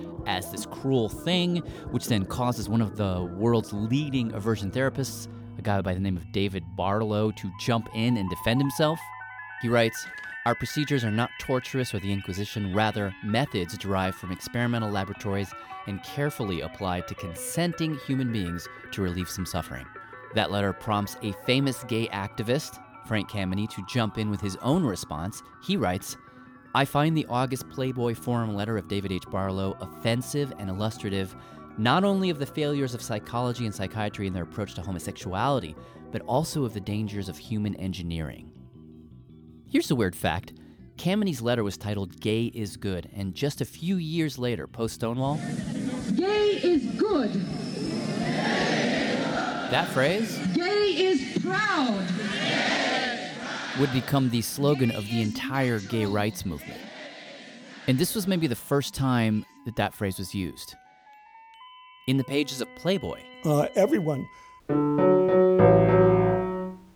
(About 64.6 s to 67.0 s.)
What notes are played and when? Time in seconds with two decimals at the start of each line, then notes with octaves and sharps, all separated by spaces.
64.69 D3
64.98 F#3
65.28 F#3
65.59 A1
65.88 F#3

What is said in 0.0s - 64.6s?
as this cruel thing, which then causes one of the world's leading aversion therapists, a guy by the name of David Barlow, to jump in and defend himself. He writes, our procedures are not torturous or the Inquisition, rather, methods derived from experimental laboratories and carefully applied to consenting human beings to relieve some suffering. That letter prompts a famous gay activist, Frank Kameny, to jump in with his own response. He writes, I find the August Playboy Forum letter of David H. Barlow offensive and illustrative not only of the failures of psychology and psychiatry in their approach to homosexuality, but also of the dangers of human engineering. Here's a weird fact Kameny's letter was titled Gay is Good, and just a few years later, post Stonewall, Gay is good. that phrase Gay is proud. Would become the slogan of the entire gay rights movement. And this was maybe the first time that that phrase was used. In the pages of Playboy, uh, everyone